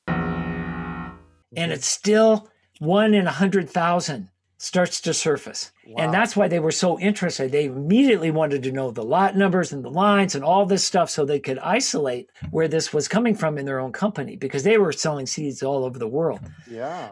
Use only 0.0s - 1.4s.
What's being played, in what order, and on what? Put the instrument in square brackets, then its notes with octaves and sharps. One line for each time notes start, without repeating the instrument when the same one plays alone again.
[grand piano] A#1 E2